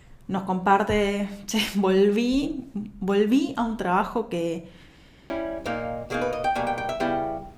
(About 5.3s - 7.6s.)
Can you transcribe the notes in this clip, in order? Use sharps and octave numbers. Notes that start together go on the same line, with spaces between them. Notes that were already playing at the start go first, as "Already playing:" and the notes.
Already playing: G3 C#4 E4
A#2 A#3 D#4
B2 A#3 D#4 G#4
B4
D#5
G5
B2 G3 A#3 G#5
G5
G5
E5
C#3 G3 B3 E4 G5